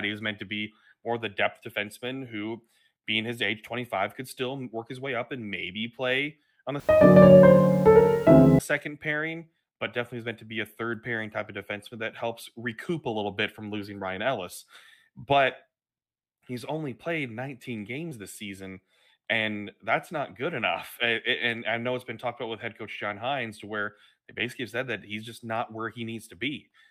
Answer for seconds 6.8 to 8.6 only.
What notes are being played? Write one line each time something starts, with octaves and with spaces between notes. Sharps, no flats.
D#5
F#2 D3 F#3 A#3 C#4 D5
D5
C#5
C5
A4
A#4
D2 C#3 E3 G#3 C4 E5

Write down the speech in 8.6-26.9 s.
second pairing, but definitely is meant to be a third pairing type of defenseman that helps recoup a little bit from losing Ryan Ellis. But he's only played 19 games this season, and that's not good enough. And I know it's been talked about with head coach John Hynes to where they basically said that he's just not where he needs to be